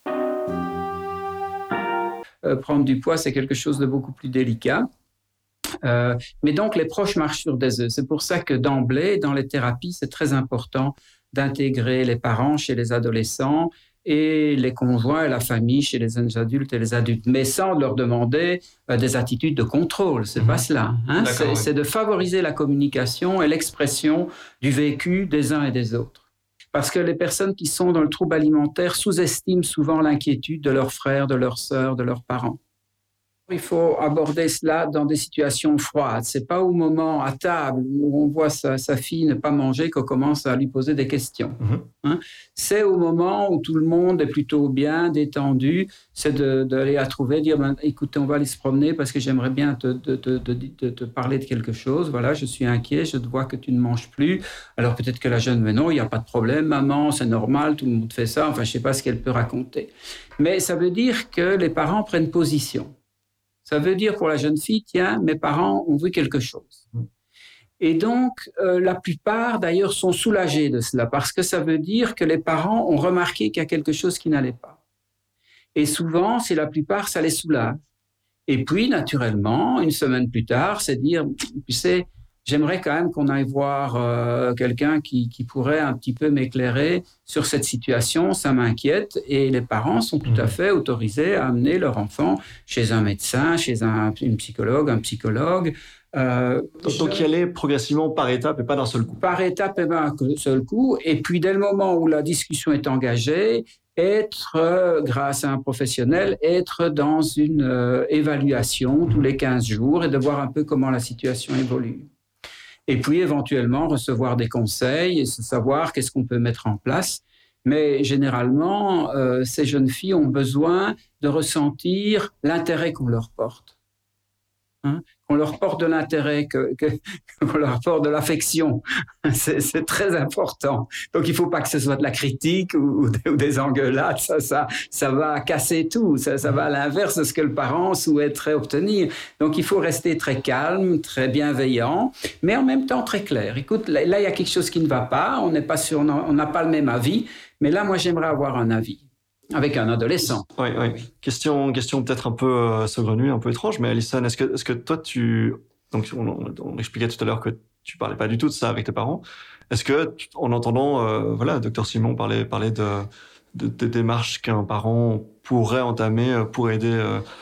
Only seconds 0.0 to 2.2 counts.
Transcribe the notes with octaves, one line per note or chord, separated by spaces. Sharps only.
C4 D4 F#4 D#5
F2 G4 G5
G3 F4 A#4 A#5